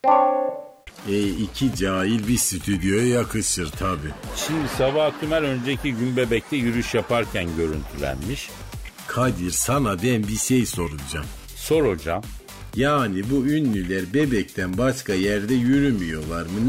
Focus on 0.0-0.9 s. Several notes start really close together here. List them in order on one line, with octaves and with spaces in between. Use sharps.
C4 D4 C#5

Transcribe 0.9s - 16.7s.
E iki cahil bir stüdyoya yakışır tabi. Şimdi sabah tümer önceki gün bebekte yürüyüş yaparken görüntülenmiş. Kadir sana ben bir şey soracağım. Sor hocam. Yani bu ünlüler bebekten başka yerde yürümüyorlar mı?